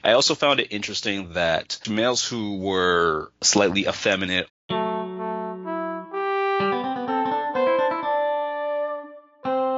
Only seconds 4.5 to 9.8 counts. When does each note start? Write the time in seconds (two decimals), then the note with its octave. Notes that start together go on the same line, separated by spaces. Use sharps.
4.70 F#3 A3
5.19 A3
5.65 E4
6.13 G4
6.60 G3
6.72 B3
6.84 C4
6.96 B3
7.08 C4 A4
7.26 C4
7.31 D4
7.55 B3 C5
7.67 E4
7.79 D4
7.91 E4
8.03 D4 D5
9.44 C4 C5